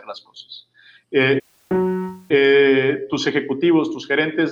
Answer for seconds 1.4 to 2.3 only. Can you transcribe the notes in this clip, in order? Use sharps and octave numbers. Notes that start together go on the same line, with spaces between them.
F#3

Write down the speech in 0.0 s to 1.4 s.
las cosas. Eh,